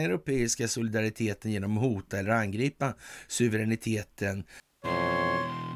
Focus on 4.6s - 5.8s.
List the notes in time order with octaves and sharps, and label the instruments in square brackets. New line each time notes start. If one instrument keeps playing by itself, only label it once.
[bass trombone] F2 [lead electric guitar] B2 E3 [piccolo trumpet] C#5 [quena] C6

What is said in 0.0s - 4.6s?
europeiska solidariteten genom att hota eller angripa suveräniteten